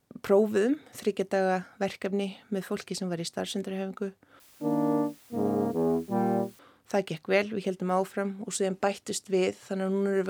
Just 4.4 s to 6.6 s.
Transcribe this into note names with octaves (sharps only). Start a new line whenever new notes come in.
D#3 A#3 D4
G#2 C#3 A#3
E2
A#2 G3